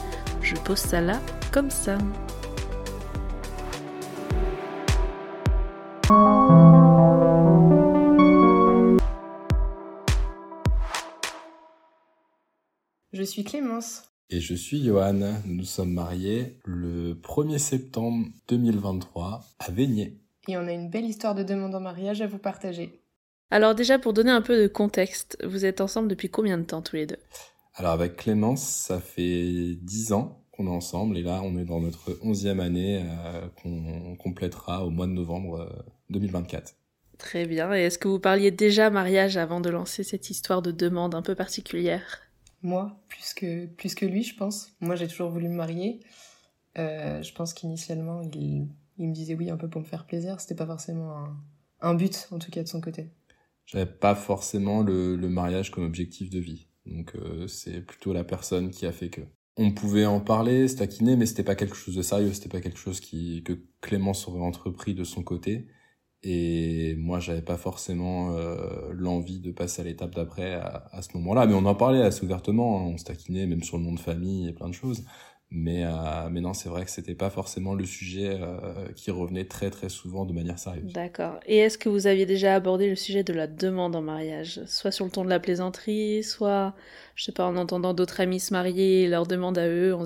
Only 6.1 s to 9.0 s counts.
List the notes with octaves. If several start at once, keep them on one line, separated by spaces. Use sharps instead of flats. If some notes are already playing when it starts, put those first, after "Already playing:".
Already playing: G#3 C#6
C4
E3
C4
E3
E3
F#3
D4
D4
F#3 C#6
A#3
F#3